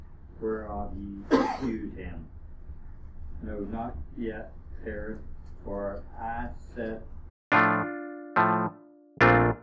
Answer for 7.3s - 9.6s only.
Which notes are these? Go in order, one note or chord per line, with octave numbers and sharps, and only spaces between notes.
A2 F3 A3 D4 F4
A2 F3 A3
A#1 A#2 A3 C4 D4 F4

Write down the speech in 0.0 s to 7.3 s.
whereof ye accuse him. No, not yet, Herod, for I set